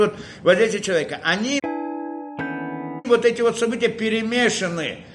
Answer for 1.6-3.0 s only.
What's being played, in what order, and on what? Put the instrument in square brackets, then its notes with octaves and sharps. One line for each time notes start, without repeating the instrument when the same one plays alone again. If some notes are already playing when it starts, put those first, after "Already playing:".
[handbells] D4 G#5 [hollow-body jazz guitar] E4 [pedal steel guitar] B4
[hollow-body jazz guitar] D#2 C#4 A4 [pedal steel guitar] E3 B3 G6